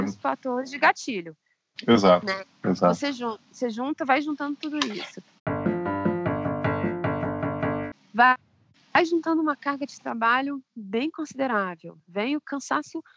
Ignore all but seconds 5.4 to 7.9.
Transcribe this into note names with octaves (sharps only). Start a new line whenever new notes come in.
G1
F3
G2
F3
G1
G1
G1
F3
G1
G1
G1
G1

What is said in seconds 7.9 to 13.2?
Vai, vai juntando uma carga de trabalho bem considerável. Vem o cansaço